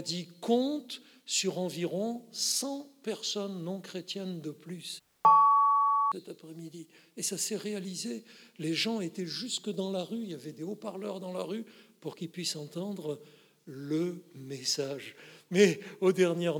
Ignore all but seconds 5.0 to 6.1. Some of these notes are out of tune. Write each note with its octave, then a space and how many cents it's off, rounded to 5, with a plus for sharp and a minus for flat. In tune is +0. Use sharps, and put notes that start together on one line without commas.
A5 +0 C#6 +30